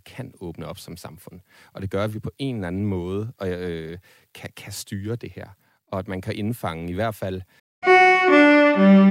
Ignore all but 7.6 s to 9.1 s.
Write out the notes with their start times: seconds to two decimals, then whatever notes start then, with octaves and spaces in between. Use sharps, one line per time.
7.84 F#4
8.30 D4
8.76 G3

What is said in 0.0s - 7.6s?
kan åbne op som samfund. Og det gør, at vi på en eller anden måde øh, øh kan, kan styre det her. Og at man kan indfange i hvert fald